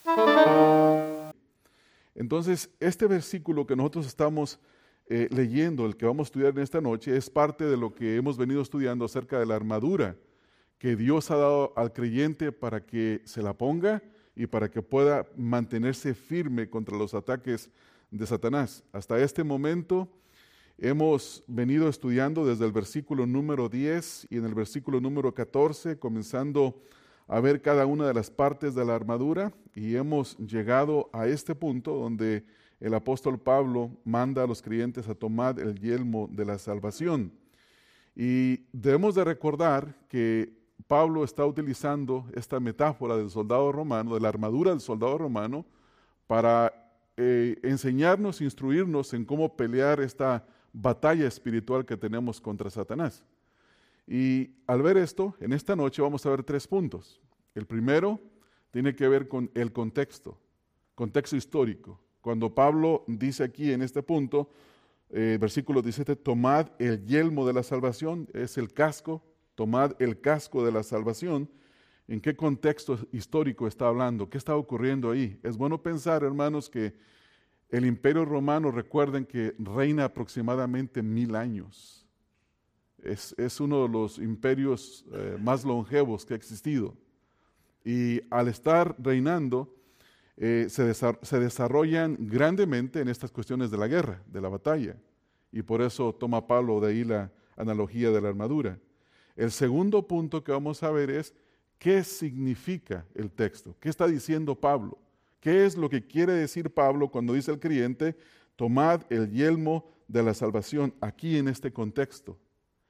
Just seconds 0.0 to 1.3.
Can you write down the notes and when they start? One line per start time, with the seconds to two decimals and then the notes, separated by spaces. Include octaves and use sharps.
0.07 E4
0.17 A3
0.26 D4
0.36 D#4
0.45 D#3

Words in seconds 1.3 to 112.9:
Entonces, este versículo que nosotros estamos eh, leyendo, el que vamos a estudiar en esta noche, es parte de lo que hemos venido estudiando acerca de la armadura que Dios ha dado al creyente para que se la ponga y para que pueda mantenerse firme contra los ataques de Satanás. Hasta este momento Hemos venido estudiando desde el versículo número 10 y en el versículo número 14, comenzando a ver cada una de las partes de la armadura y hemos llegado a este punto donde el apóstol Pablo manda a los creyentes a tomar el yelmo de la salvación. Y debemos de recordar que Pablo está utilizando esta metáfora del soldado romano, de la armadura del soldado romano, para eh, enseñarnos, instruirnos en cómo pelear esta batalla espiritual que tenemos contra Satanás. Y al ver esto, en esta noche vamos a ver tres puntos. El primero tiene que ver con el contexto, contexto histórico. Cuando Pablo dice aquí en este punto, eh, versículo 17, tomad el yelmo de la salvación, es el casco, tomad el casco de la salvación. ¿En qué contexto histórico está hablando? ¿Qué está ocurriendo ahí? Es bueno pensar, hermanos, que el imperio romano, recuerden que reina aproximadamente mil años. Es, uno de los imperios eh, más longevos que ha existido. Y al estar reinando, eh, se, se, desarrollan grandemente en estas cuestiones de la guerra, de la batalla. Y por eso toma Pablo de ahí la analogía de la armadura. El segundo punto que vamos a ver es qué significa el texto, qué está diciendo Pablo. ¿Qué es lo que quiere decir Pablo cuando dice al creyente, tomad el yelmo de la salvación aquí en este contexto?